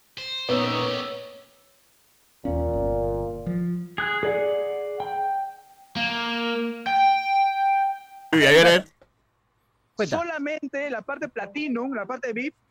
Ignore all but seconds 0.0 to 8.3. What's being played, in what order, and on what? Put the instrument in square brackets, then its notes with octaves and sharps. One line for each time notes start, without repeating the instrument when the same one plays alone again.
[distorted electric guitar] C5
[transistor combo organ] A#2 C#4 D#4 [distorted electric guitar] A3 G4 [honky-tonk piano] B3 [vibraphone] C#5 E6
[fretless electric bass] D#2 C#4 [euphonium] A#2
[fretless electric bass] G1
F3
[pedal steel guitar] G#4 F#6
G#4 D5 F#5
G5
[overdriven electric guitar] A#3
G5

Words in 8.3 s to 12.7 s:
uy, a ver, a ver. Cuenta. Solamente la parte Platinum, la parte VIP,